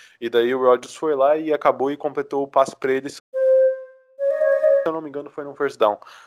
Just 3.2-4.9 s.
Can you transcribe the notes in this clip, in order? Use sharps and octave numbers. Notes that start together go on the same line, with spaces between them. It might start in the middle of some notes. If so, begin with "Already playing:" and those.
C5
C#5
D#5
C#5
D#5
C#5